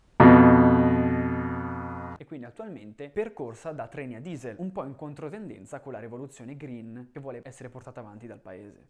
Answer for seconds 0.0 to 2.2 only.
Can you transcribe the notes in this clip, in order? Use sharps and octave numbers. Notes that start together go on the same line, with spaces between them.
F2 B2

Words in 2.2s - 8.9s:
e quindi attualmente praticamente percorsa da treni a diesel, un po' in controtendenza con la rivoluzione green che vuole essere portata avanti dal paese.